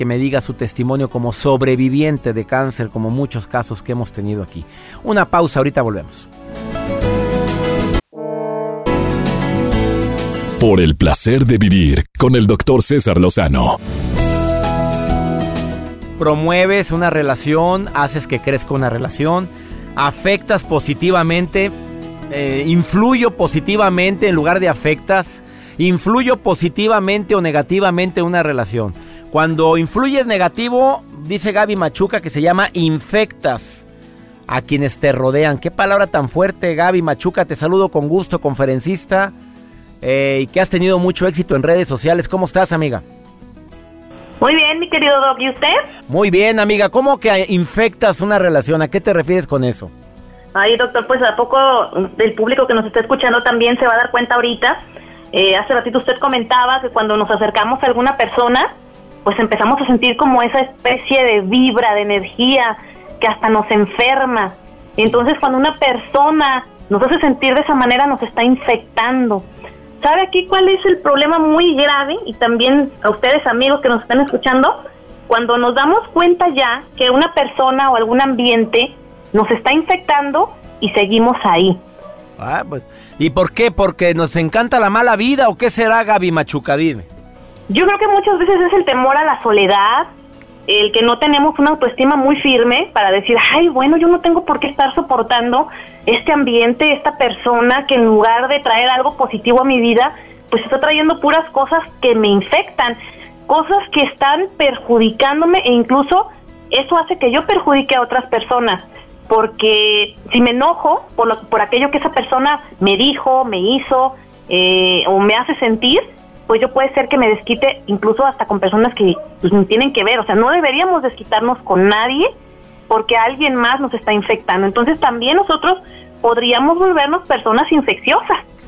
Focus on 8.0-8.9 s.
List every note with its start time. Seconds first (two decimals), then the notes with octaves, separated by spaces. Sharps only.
8.15 D#3 A3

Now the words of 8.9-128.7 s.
Por el placer de vivir con el doctor César Lozano. Promueves una relación, haces que crezca una relación, afectas positivamente, eh, influyo positivamente en lugar de afectas influyo positivamente o negativamente en una relación. Cuando influyes negativo, dice Gaby Machuca que se llama infectas a quienes te rodean. Qué palabra tan fuerte, Gaby Machuca. Te saludo con gusto, conferencista, eh, y que has tenido mucho éxito en redes sociales. ¿Cómo estás, amiga? Muy bien, mi querido Doc. ¿Y usted? Muy bien, amiga. ¿Cómo que infectas una relación? ¿A qué te refieres con eso? Ay, doctor, pues a poco del público que nos está escuchando también se va a dar cuenta ahorita eh, hace ratito usted comentaba que cuando nos acercamos a alguna persona, pues empezamos a sentir como esa especie de vibra, de energía, que hasta nos enferma. Entonces cuando una persona nos hace sentir de esa manera, nos está infectando. ¿Sabe aquí cuál es el problema muy grave? Y también a ustedes amigos que nos están escuchando, cuando nos damos cuenta ya que una persona o algún ambiente nos está infectando y seguimos ahí. Ah, pues, ¿Y por qué? ¿Porque nos encanta la mala vida o qué será Gaby Machuca? Dime. Yo creo que muchas veces es el temor a la soledad, el que no tenemos una autoestima muy firme para decir, ay, bueno, yo no tengo por qué estar soportando este ambiente, esta persona que en lugar de traer algo positivo a mi vida, pues está trayendo puras cosas que me infectan, cosas que están perjudicándome e incluso eso hace que yo perjudique a otras personas porque si me enojo por, lo, por aquello que esa persona me dijo, me hizo eh, o me hace sentir, pues yo puede ser que me desquite incluso hasta con personas que pues, tienen que ver. O sea, no deberíamos desquitarnos con nadie porque alguien más nos está infectando. Entonces también nosotros podríamos volvernos personas infecciosas.